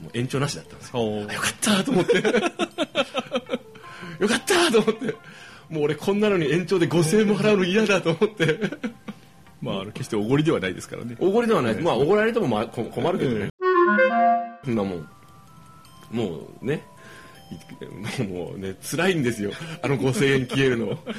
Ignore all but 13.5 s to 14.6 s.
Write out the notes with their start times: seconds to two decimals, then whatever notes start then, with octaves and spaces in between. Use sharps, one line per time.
13.62 F#4
13.74 F4
13.86 G#3
13.98 C5
14.10 A#3